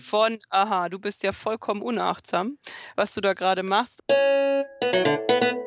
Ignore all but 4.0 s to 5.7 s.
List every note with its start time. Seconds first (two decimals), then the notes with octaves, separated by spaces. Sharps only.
4.09 C#4
4.82 B3
4.93 F#3
5.05 D3
5.29 B3
5.41 B3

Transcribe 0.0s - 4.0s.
von, aha, du bist ja vollkommen unachtsam, was du da gerade machst.